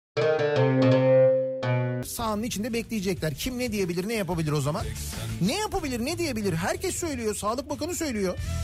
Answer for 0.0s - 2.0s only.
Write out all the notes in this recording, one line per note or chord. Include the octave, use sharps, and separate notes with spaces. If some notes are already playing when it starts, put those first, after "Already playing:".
D3
D#3
D3
C3
B2
C3
B2